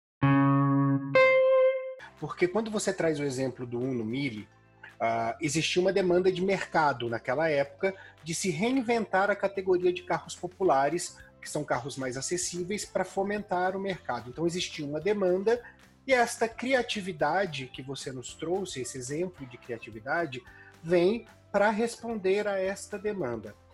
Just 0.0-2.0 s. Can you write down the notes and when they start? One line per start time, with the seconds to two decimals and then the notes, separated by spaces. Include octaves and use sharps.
0.23 C#3
1.15 C5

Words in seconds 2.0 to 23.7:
porque quando você traz o exemplo do Uno Mille, uh, existia uma demanda de mercado naquela época de se reinventar a categoria de carros populares, que são carros mais acessíveis, para fomentar o mercado. Então existia uma demanda e esta criatividade que você nos trouxe, esse exemplo de criatividade, vem para responder a esta demanda.